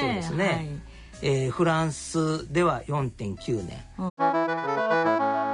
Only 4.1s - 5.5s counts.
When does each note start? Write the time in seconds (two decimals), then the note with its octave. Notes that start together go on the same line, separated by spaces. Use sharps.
4.19 E3 C#4
4.33 E3 E4
4.47 E3 B4
4.57 B4
4.62 C#3 A4
4.76 A3 B4
4.90 E3 B4
5.04 A2 E4
5.19 A2 C#4
5.33 A3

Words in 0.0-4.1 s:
まあ、そうですね。はい。えー、フランスでは4.9年、